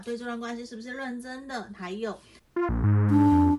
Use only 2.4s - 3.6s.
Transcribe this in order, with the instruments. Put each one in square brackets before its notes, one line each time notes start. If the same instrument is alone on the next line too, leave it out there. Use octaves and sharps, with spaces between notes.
[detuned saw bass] F4
A#1
G#2
[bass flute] D4
[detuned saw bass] F2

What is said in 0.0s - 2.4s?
对这段关系是不是认真的？还有，